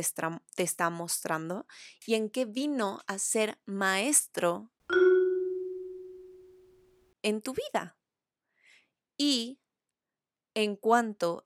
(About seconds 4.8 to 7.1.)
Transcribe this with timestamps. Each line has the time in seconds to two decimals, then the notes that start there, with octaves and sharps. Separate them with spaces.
4.90 F4 F#4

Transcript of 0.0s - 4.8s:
está, te está mostrando? ¿Y en qué vino a ser maestro